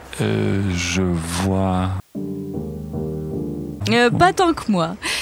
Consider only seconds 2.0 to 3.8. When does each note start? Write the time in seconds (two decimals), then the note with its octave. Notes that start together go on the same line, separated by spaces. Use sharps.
2.15 F#2 D3 G3
2.54 D#2 D#3 G#3
2.93 D#2 D#3 G3
3.31 D#2 D3 F3 G#3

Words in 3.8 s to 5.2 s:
Euh, Pas tant que moi.